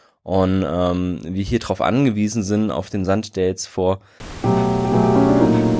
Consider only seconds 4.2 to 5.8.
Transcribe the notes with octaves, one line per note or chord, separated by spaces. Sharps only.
B2 F#3 A3 G4
G4
B2 F#3 A3 G#4
G4
C#4
D4
A#2 F#3 A3 D#4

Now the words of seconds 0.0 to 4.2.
Und ähm, wir hier drauf angewiesen sind, auf den Sand, der jetzt vor